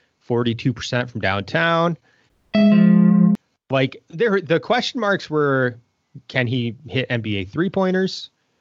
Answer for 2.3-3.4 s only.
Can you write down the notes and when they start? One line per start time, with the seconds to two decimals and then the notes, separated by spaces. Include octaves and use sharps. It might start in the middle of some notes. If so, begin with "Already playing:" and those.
2.55 G#3 E5
2.72 F3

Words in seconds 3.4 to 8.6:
Like there, the question marks were can he hit NBA three pointers